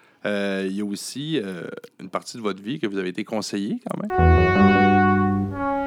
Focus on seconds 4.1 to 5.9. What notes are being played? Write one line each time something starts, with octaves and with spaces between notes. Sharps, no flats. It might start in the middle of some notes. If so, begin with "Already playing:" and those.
Already playing: F#4
E2
F#2
G2
G2
C#4